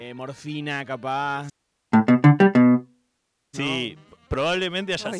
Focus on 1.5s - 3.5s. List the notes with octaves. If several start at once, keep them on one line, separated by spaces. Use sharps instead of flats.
A2
B2
D3
G3
B2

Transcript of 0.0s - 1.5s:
eh, morfina capaz, ¿no?